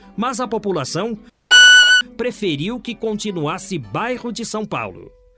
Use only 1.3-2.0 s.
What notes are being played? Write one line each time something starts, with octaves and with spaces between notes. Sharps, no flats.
F#6